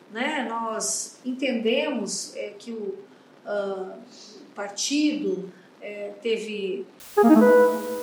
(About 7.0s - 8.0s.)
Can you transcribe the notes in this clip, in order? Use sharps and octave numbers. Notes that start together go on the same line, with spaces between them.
G#4
A#3
D#4
A3
B4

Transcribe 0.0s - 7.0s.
Né? Nós entendemos é, que o uh, partido é, teve,